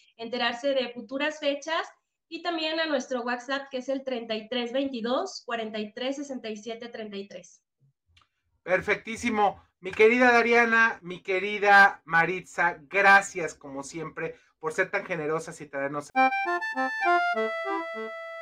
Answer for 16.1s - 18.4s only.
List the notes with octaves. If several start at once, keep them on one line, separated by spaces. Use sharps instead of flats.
C4 G5
G5
F4 A5
A5
C4 A5
G5
F4 F5
A3 E5
E4 G4
A3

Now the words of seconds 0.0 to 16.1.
enterarse de futuras fechas y también a nuestro WhatsApp que es el 3322 4367 33. Perfectísimo. Mi querida Dariana, mi querida Maritza, gracias como siempre por ser tan generosas y traernos